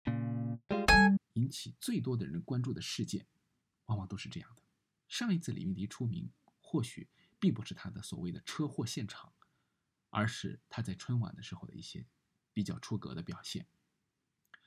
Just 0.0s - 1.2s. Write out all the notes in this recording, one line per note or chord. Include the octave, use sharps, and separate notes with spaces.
A#2 C#3
G3 G#3 F4
F#3 G3 A4 G#5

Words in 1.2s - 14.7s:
引起最多的人关注的事件，往往都是这样的。上一次李云迪出名，或许并不是他的所谓的车祸现场，而是他在春晚的时候的一些比较出格的表现。